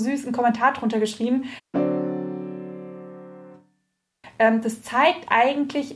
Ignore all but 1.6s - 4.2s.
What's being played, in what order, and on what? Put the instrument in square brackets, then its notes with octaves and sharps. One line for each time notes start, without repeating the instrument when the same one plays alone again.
[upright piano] D3 F#3 C4 D5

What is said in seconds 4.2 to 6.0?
Ähm, das zeigt eigentlich,